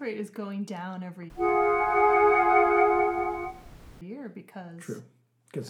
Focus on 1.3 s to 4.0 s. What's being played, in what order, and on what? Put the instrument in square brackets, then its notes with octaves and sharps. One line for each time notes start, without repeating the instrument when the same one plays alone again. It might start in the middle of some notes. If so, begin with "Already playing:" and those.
[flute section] F4 G#4 F#5